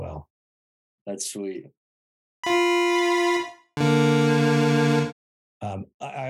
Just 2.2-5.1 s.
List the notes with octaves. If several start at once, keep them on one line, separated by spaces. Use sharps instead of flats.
F4 B5
D3 A#3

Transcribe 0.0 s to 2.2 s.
well. That's sweet.